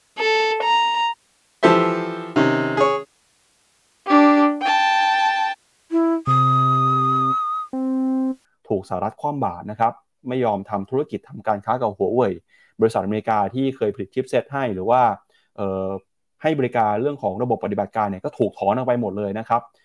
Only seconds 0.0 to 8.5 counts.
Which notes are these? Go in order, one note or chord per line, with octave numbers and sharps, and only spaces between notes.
A4
A#5
E3 F3 G4 A4 C5 E5
C3 D#3 C#4
G#4 C#5
D4 G4
G5 A5
E4
C3 D#6
C4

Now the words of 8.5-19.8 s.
ถูกสหรัฐคว่ำบาตรนะครับไม่ยอมทำธุรกิจทำการค้ากับหัวเว่ยบริษัทอเมริกาที่เคยผลิตชิปเซตให้หรือว่าให้บริการเรื่องของระบบปฏิบัติการเนี่ยก็ถูกถอนออกไปหมดเลยนะครับ